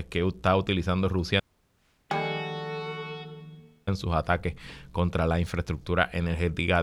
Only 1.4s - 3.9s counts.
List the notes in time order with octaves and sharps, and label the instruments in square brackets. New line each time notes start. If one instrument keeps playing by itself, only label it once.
[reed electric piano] D#3 F3 A#3 [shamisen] G3 G#3 G#4 [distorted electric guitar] F#4 [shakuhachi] A4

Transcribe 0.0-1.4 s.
que está utilizando Rusia